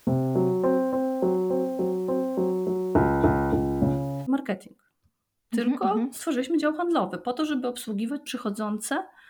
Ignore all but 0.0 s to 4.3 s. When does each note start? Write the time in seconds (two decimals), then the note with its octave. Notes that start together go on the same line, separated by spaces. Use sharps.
0.07 C3
0.35 F#3
0.63 C4
0.93 C4
1.22 F#3
1.50 C4
1.79 F#3
2.08 C4
2.37 F#3
2.67 F#3
2.95 C#2
3.24 C#2
3.53 C#2
3.82 C#3